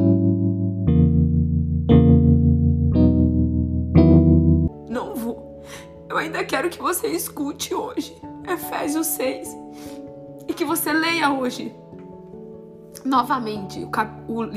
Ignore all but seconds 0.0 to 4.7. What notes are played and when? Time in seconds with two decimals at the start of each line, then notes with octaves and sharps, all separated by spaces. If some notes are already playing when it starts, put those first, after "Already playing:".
Already playing: G#2 F#3 C#4 E4
0.87 E2 C#3 E3 A#3
1.89 E2 C#3 E3 A#3
2.92 E2 B2 F#3 B3 D#4
3.95 E2 D#3 F#3 B3 E4